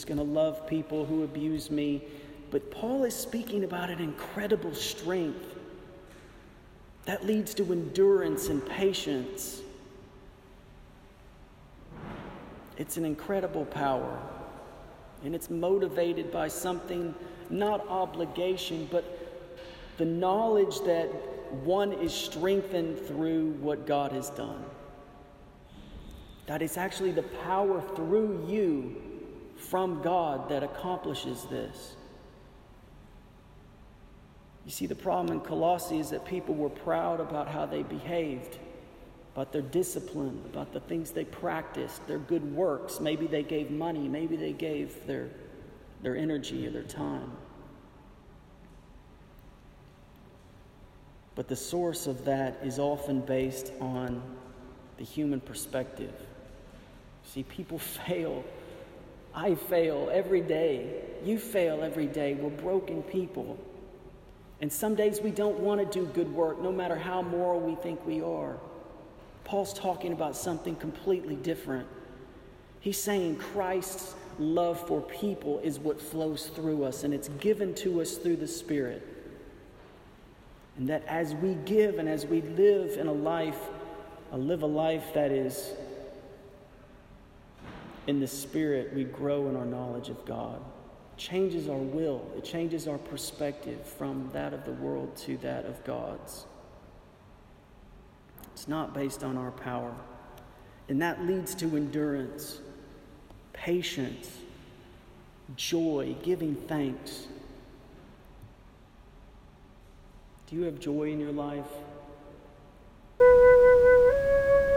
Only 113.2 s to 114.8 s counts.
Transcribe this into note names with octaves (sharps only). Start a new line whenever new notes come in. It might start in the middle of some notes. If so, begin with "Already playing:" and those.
Already playing: B4
C#5